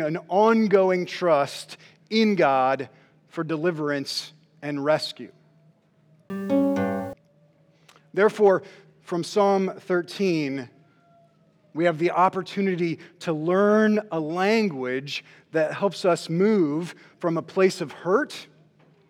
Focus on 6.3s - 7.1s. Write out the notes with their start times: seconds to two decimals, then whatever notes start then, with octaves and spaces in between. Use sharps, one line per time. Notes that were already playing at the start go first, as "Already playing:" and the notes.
Already playing: G3
6.49 C#4
6.76 G2